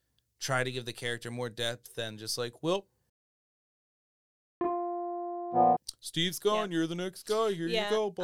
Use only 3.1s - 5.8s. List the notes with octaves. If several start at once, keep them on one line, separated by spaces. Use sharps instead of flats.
F4
A#2 F3 B3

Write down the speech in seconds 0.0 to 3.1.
try to give the character more depth than just like, well,